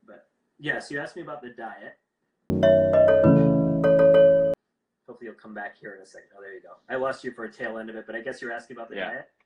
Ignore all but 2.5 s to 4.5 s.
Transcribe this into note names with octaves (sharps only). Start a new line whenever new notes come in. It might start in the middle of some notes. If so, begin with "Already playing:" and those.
Already playing: F#2 D#3 F#3 A3
C#5 E5
B4 D#5
A4 C#5
C#3 E3 A3 E4 B4
A4 C#5
A4 C#5
A4 C#5